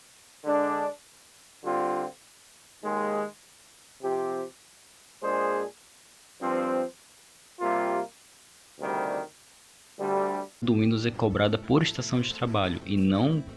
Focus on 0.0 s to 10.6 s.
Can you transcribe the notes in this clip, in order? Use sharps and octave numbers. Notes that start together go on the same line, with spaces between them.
D3 G#3 D4
D3 G3 C4 F4
D#2 D#3 G#3
C3 F3 C4 G4
A#2 G#3 D4 G#4 C5
G2 F3 C4
C3 G3 A#3 F4
D2 C3 D#3 G3
D2 D3 G3